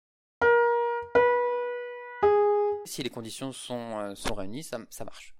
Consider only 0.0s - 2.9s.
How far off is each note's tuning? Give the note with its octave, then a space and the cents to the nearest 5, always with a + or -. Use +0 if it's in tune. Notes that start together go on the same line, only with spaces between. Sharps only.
A#4 +25
B4 -25
G#4 -10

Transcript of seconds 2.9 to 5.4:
Si les conditions sont, euh, sont réunies, ça, ça marche.